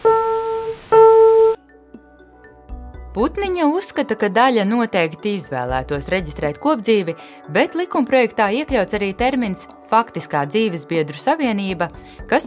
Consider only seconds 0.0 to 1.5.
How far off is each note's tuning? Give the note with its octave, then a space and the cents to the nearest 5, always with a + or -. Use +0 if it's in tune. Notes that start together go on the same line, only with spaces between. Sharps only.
A4 +35
A4 +25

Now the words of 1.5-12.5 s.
Putniņa uzskata, ka daļa noteikti izvēlētos reģistrēt kopdzīvi, bet likumprojektā iekļauts arī termins faktiskā dzīves biedru savienība, kas